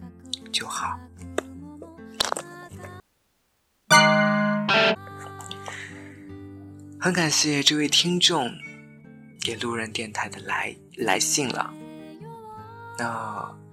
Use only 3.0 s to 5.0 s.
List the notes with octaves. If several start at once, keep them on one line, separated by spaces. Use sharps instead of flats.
D#3 G#3 D#5 A#5 D6 F#6 C7
G3 A3